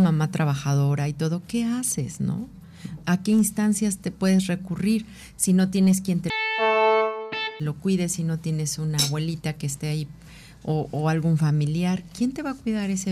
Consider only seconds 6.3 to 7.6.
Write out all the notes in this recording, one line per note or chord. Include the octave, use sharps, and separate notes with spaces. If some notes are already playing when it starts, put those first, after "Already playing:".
Already playing: A4
A3
A4